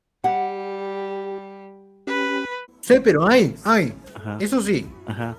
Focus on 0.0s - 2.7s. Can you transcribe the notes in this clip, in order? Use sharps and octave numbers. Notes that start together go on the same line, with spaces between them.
G3 G4 F#5
C#4 G4 B4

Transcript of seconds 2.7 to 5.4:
Sí, pero hay, hay. Ajá. Eso sí, Ajá.